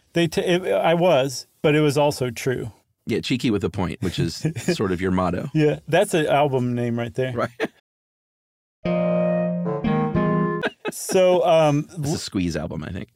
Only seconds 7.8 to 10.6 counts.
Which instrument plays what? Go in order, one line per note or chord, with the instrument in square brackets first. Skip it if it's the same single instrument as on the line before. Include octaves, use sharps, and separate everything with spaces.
[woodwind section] A#2 D#5 [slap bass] F3
[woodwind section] A2 D3
[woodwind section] D#3 [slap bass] G#3 A#3
[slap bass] E3 G3 B3 [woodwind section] G#3 F4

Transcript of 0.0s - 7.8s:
They. T- it, I was, but it was also true. Yeah, cheeky with a point, which is sort of your motto. Yeah, that's an album name right there. Right.